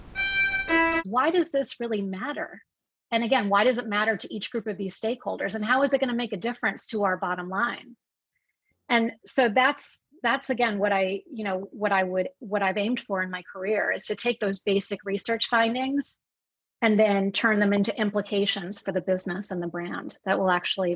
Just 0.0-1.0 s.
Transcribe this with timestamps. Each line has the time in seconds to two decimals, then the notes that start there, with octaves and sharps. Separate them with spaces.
0.16 G5
0.68 E4